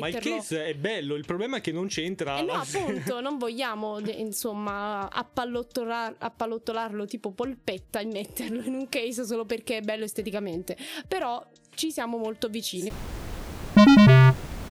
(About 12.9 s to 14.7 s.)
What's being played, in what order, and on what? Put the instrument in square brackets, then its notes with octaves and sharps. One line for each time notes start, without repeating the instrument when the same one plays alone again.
[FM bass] G#3
C#4
G#3
C3